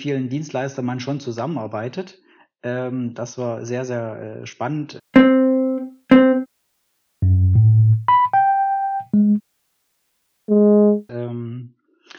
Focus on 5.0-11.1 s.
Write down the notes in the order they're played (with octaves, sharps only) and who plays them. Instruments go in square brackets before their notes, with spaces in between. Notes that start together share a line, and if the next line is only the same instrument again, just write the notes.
[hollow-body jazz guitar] C4
C4
[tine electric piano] F#2
A2
B5
G5
G#3
[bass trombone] G#3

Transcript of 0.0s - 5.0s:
vielen Dienstleistern man schon zusammenarbeitet. Ähm, das war sehr, sehr äh, spannend.